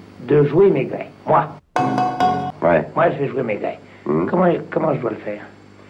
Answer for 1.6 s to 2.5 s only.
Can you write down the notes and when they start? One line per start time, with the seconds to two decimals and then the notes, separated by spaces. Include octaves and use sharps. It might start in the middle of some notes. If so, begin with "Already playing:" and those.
1.75 C3 D#3 G#3 C4 E4 F#4
1.98 F#4
2.20 F#2 C#3 F#3 A3 F#4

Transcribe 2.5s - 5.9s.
Ouais. Moi, je vais jouer Maigret. Mmh. Comment, comment je dois le faire?